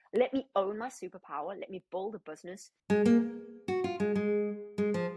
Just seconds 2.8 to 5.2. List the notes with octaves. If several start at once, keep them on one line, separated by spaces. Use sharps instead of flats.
G#3
A#3
F#4
F4
G#3
G#3
G#3
F3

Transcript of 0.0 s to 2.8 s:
Let me own my superpower. Let me build a business.